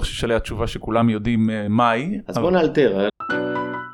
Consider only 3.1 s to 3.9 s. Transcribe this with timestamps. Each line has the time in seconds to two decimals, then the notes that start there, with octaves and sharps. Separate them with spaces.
3.20 E6
3.29 B2 F#3 B3 D4 F#6
3.55 B5
3.73 B5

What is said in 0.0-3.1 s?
שיש עליה תשובה שכולם יודעים uh, מהי. אז בוא נאלתר,